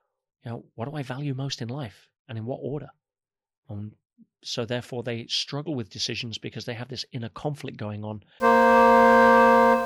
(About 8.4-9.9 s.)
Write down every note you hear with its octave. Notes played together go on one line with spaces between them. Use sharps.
A#3 C5